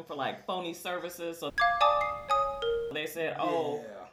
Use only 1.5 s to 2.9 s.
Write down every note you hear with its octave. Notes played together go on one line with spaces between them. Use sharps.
F5 D6 G#6
D5 G#5 A5 D6 D#6
D#6 C7
C#5 G#5 D#6
A#4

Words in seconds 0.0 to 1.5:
for like phony services. So